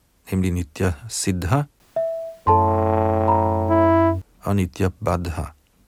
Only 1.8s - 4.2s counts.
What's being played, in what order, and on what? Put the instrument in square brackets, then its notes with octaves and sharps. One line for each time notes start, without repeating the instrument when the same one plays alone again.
[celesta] E5
[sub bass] F#2 [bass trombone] A2 [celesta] A4 A5 C6
[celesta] A#5 B5
[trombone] E4